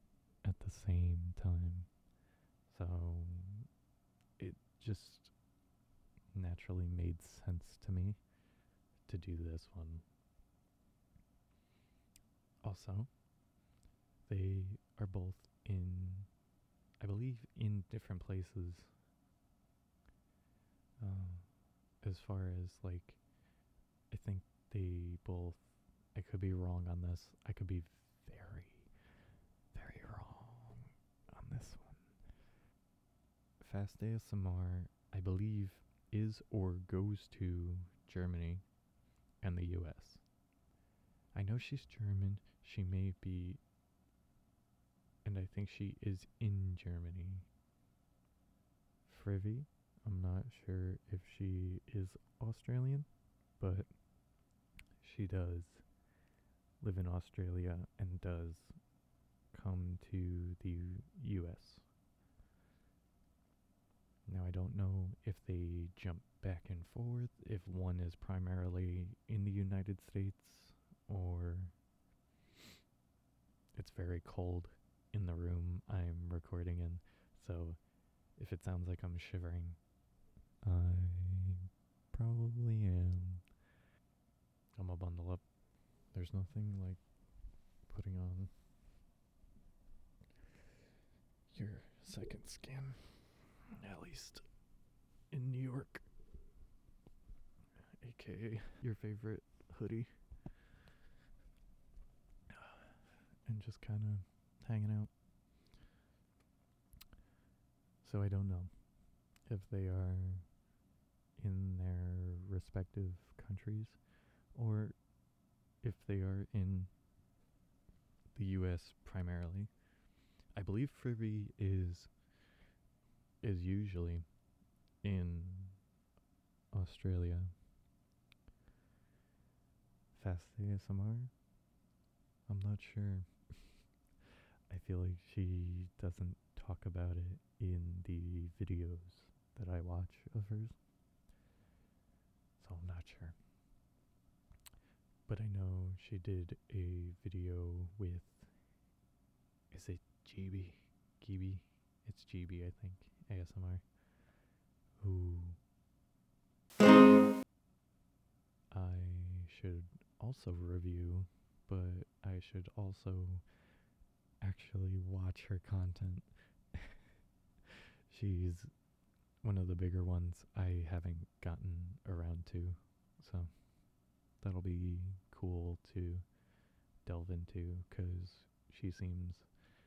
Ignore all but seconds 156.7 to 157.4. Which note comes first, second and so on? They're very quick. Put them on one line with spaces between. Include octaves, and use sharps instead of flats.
G#3 C5 C4 D#4